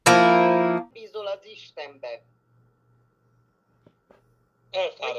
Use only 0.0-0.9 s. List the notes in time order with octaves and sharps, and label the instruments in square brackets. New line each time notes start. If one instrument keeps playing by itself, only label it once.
[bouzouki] F3 A#3 E4